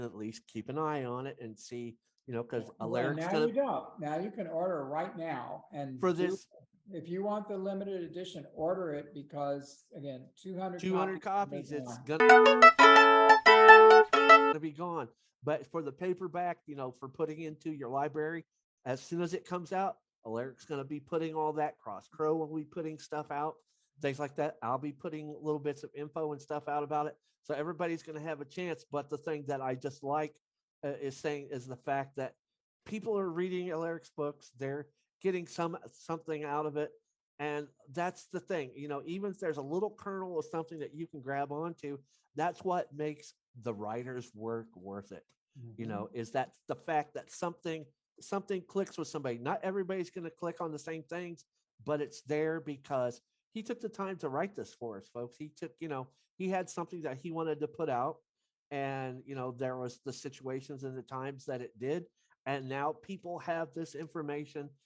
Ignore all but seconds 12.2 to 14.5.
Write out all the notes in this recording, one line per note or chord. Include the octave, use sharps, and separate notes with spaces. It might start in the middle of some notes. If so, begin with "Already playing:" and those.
Already playing: B3 A4
F#5
C#5
E5
C#4 E4 A4 B5
A5
A5
A3 F#4 A4 B5
A5
F#5
C#4 A4 E5
E5